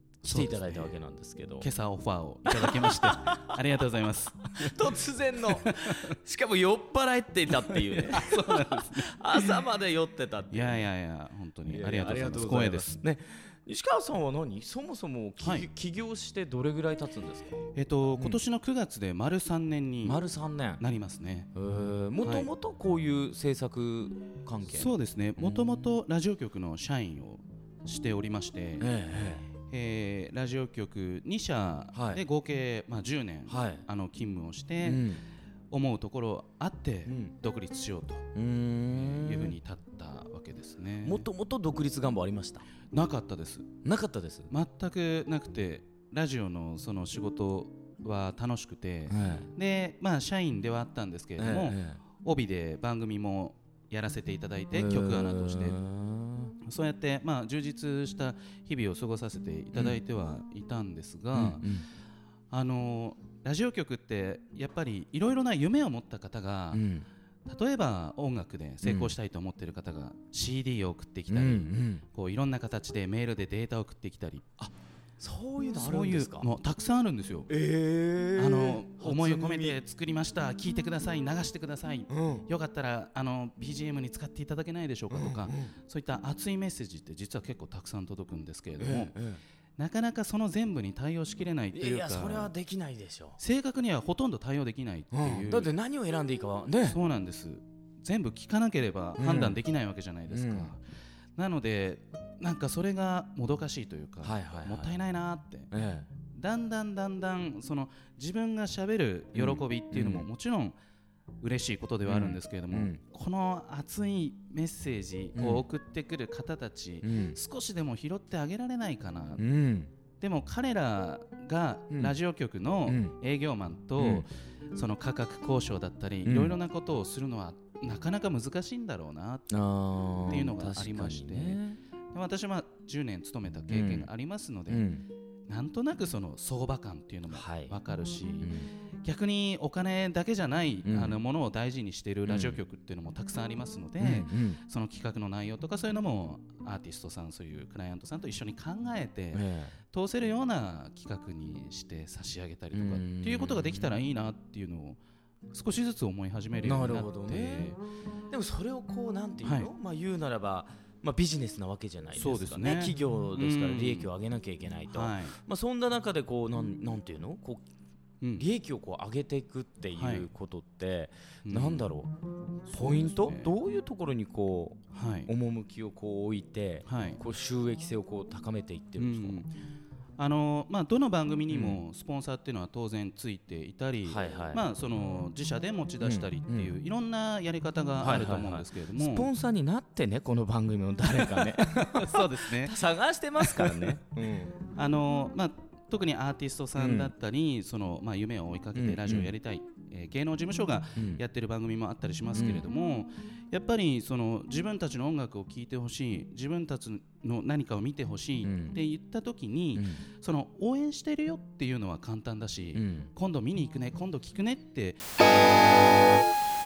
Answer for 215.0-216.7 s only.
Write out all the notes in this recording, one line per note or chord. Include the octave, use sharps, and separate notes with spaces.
G2 B3 F4 A4 B4 D#5 G#5 A5